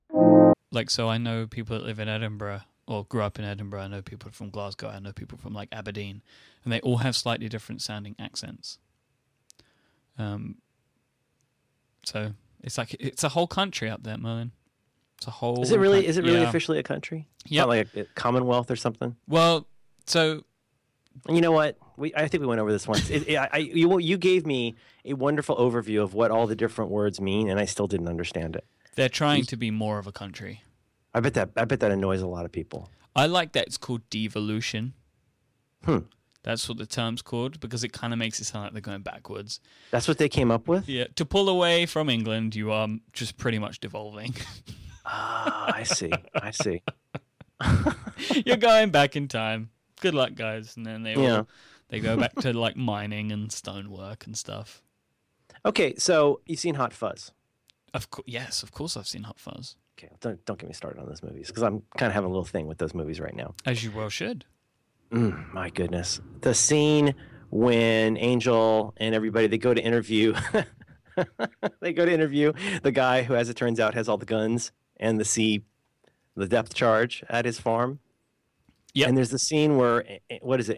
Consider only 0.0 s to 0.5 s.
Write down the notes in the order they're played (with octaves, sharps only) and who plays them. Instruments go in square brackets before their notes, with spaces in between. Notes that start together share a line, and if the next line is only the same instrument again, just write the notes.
[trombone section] A2 F3 C4 D#4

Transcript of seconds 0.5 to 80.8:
like. So I know people that live in Edinburgh or grew up in Edinburgh. I know people from Glasgow. I know people from like Aberdeen, and they all have slightly different sounding accents. Um. So it's like it's a whole country up there, Merlin. It's a whole. Is it really? coun- Is it really yeah. officially a country? Yeah, like a, a Commonwealth or something. Well, so And you know what? We I think we went over this once. It, it, I, I, you you gave me a wonderful overview of what all the different words mean, and I still didn't understand it. They're trying to be more of a country. I bet that I bet that annoys a lot of people. I like that it's called devolution. Hmm. That's what the term's called because it kind of makes it sound like they're going backwards. That's what they came up with. Yeah, to pull away from England, you are just pretty much devolving. Ah, I see. I see. You're going back in time. Good luck, guys. And then they Yeah. all, they go back to like mining and stonework and stuff. Okay, so you've seen Hot Fuzz. Of course, yes, of course, I've seen Hot Fuzz, Okay, don't don't get me started on those movies because I'm kind of having a little thing with those movies right now. as you well should. Mm, my goodness, the scene when Angel and everybody they go to interview, they go to interview the guy who, as it turns out, has all the guns and the sea, the depth charge at his farm. Yeah, And there's the scene where what is it?